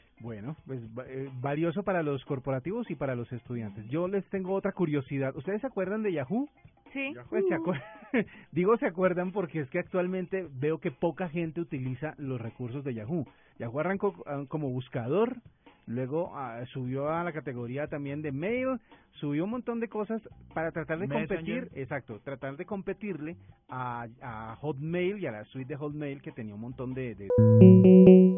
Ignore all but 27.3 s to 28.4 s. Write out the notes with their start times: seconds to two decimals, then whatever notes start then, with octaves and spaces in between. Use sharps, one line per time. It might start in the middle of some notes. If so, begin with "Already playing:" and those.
Already playing: B4
27.38 A2
27.61 F#3
27.84 F#3
28.07 F#3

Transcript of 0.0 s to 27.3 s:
Bueno, pues va- eh, valioso para los corporativos y para los estudiantes. Yo les tengo otra curiosidad. ¿Ustedes se acuerdan de Yahoo? Sí. Pues se acuer- Digo se acuerdan porque es que actualmente veo que poca gente utiliza los recursos de Yahoo. Yahoo arrancó ah, como buscador, luego ah, subió a la categoría también de mail, subió un montón de cosas para tratar de Messenger. competir, exacto, tratar de competirle a, a Hotmail y a la suite de Hotmail que tenía un montón de, de,